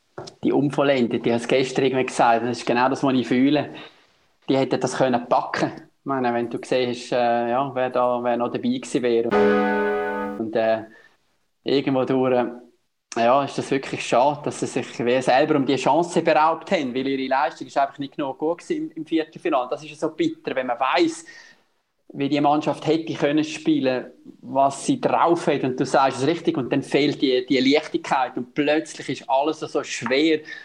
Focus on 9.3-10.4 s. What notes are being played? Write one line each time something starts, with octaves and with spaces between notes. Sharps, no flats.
G#3 D4 G#4 B4 F#5